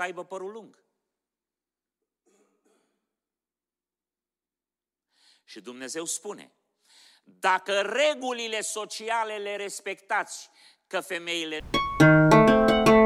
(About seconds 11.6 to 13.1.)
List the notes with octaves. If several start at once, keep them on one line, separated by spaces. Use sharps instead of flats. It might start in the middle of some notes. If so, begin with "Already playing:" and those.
C#6
D#3
A3
C4
F#5
A3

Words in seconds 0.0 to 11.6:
aibă părul lung. Și Dumnezeu spune, dacă regulile sociale le respectați, că femeile